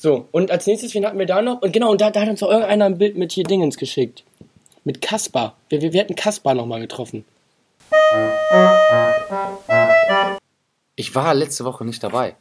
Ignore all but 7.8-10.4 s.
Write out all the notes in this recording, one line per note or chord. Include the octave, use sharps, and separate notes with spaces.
D#5
A2
F#3
A#2
G3
A#2 E5
E5
G3 D5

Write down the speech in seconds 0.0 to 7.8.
So, und als nächstes, wen hatten wir da noch? Und genau, und da, da hat uns doch irgendeiner ein Bild mit hier Dingens geschickt. Mit Kaspar. Wir, wir, wir hatten Kaspar nochmal getroffen.